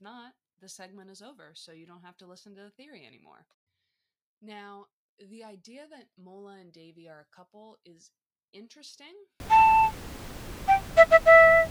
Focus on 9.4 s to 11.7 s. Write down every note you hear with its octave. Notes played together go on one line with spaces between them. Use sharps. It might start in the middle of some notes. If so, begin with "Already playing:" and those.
A5
G5
E5
E5
E5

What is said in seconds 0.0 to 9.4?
not, the segment is over, so you don't have to listen to the theory anymore. Now, the idea that Mola and Davy are a couple is interesting.